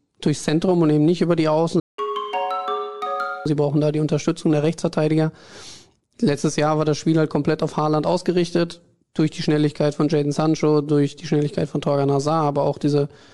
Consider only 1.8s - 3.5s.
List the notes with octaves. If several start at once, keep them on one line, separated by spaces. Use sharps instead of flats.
G#4 C#6
C6
C#5 F#5 A#5
E6
G#4 D6
C#5 F#5 D#6
F6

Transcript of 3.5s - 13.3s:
Sie brauchen da die Unterstützung der Rechtsverteidiger. Letztes Jahr war das Spiel halt komplett auf Haaland ausgerichtet. Durch die Schnelligkeit von Jaden Sancho, durch die Schnelligkeit von Torgan Hazard, aber auch diese